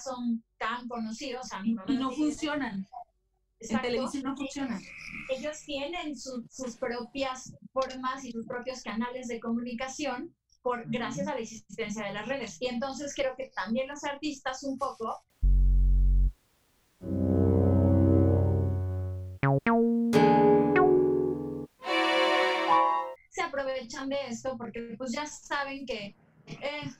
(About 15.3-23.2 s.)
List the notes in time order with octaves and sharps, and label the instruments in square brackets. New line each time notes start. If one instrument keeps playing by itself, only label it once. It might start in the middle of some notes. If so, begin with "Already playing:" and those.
[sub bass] F#1
[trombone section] C2 [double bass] F#2 F#3
[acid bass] C#3
A#3
[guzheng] E2 D3 G#3
[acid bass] F#4
[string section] E4 F#4 D5 [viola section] C5 E5 A#5
[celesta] G#5 B5 C#6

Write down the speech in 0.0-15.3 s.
son tan conocidos, a Y no sí, funcionan. En televisión no funcionan. ellos tienen su- sus propias formas y sus propios canales de comunicación por, gracias a la existencia de las redes. Y entonces creo que también los artistas un poco